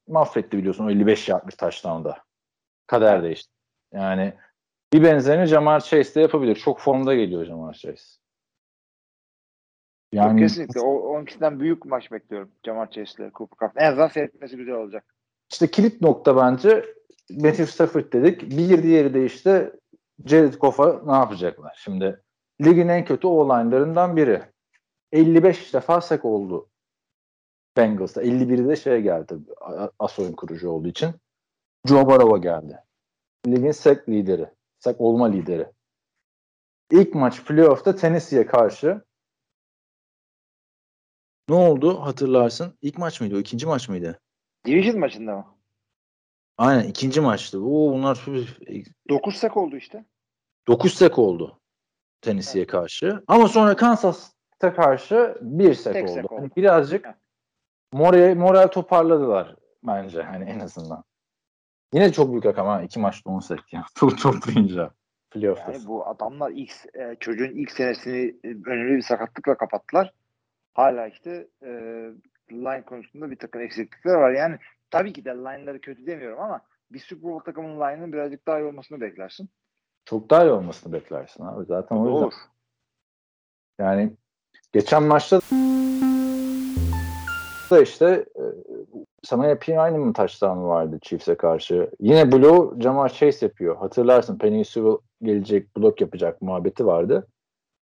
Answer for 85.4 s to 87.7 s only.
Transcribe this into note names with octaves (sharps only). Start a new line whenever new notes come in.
C4
C4
E2
A5
F6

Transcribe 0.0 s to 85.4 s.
mahvetti biliyorsun o 55 yardlık touchdown'da. Kader değişti. Yani bir benzerini Jamar Chase de yapabilir. Çok formda geliyor Jamar Chase. Yok, Yani kesinlikle. O, onunkisinden büyük maç bekliyorum. Jamar Cooper Cup. En azından seyretmesi güzel olacak. İşte kilit nokta bence Matthew Stafford dedik. Bir diğeri de işte Jared Goff'a ne yapacaklar? Şimdi ligin en kötü o-line'larından biri. 55 defa sek oldu Bengals'ta. 51'i de şey geldi. As oyun kurucu olduğu için. Joe Burrow'a geldi. Ligin sek lideri. Sek olma lideri. İlk maç playoff'ta Tennessee'ye karşı ne oldu hatırlarsın? İlk maç mıydı o? ikinci maç mıydı? Division maçında mı? Aynen ikinci maçtı. Oo, bunlar 9 sek oldu işte. 9 sek oldu Tennessee'ye karşı. Ama sonra Kansas'a karşı 1 sek Tek oldu. sek oldu. Hani birazcık Evet. moral, moral toparladılar bence hani en azından. Yine çok büyük rakam ha. 2 maçta 10 sek ya. Çok toplayınca. Playoff'ta. Yani bu adamlar ilk e, çocuğun ilk senesini e, önemli bir sakatlıkla kapattılar. Hala işte e, line konusunda bir takım eksiklikler var. Yani tabii ki de line'ları kötü demiyorum ama bir Super Bowl takımının line'ının birazcık daha iyi olmasını beklersin. Çok daha iyi olmasını beklersin abi. Zaten o yüzden. Olur. Yani geçen maçta